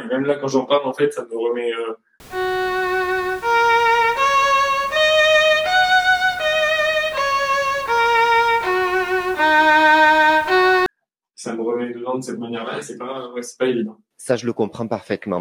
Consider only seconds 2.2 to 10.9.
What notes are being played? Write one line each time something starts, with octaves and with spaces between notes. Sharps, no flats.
F#4
A#4
C#5
D#5
F#5
D#5
C#5
A#4
F#4
D#4
F#4